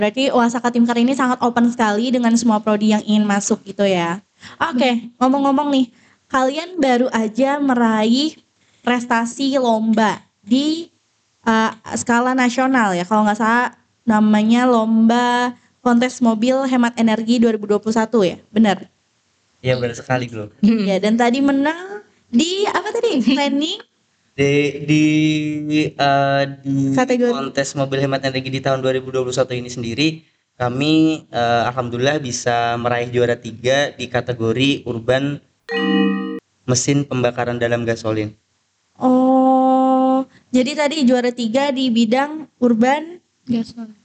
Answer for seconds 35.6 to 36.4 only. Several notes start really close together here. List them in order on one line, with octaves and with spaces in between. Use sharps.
A#4 G3 C4 D#4 D4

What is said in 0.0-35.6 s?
Berarti Wasaka Timkar ini sangat open sekali dengan semua prodi yang ingin masuk gitu ya. Oke, ngomong-ngomong nih, kalian baru aja meraih prestasi lomba di uh, skala nasional ya. Kalau nggak salah namanya lomba kontes mobil hemat energi 2021 ya. Benar? ya benar sekali bro Ya, dan tadi menang di apa tadi? Training di di eh, di Kategori. kontes mobil hemat energi di tahun 2021 ini sendiri kami eh, alhamdulillah bisa meraih juara tiga di kategori urban